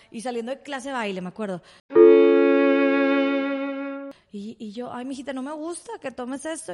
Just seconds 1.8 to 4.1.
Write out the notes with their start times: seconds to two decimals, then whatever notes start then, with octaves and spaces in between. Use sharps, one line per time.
1.95 C#4 F4 A4